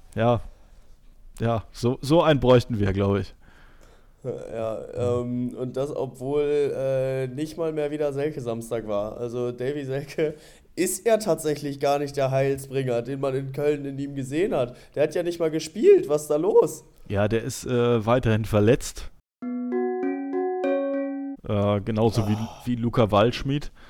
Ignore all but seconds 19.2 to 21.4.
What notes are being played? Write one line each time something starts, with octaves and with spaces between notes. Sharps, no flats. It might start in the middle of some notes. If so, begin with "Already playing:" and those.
B3
F#4
C#4
F#4
C#4 C#5
C#4